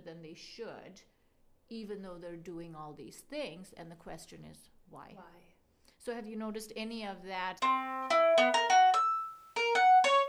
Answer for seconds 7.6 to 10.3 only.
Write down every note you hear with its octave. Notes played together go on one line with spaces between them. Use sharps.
C4
E4
B3
A#4
F#4
E6
A#4
F#5
C#5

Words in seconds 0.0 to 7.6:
than they should, even though they're doing all these things. And the question is, why? Why? So, have you noticed any of that